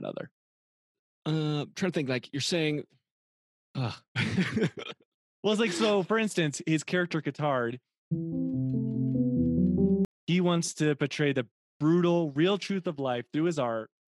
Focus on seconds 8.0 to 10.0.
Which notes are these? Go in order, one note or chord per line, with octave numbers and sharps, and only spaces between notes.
E3
C4
C3
A3
C3
B3
E2
F#3
G3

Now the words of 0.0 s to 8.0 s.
another. Uh, I'm trying to think, like you're saying, Ugh. Well, it's like so. For instance, his character Cotard,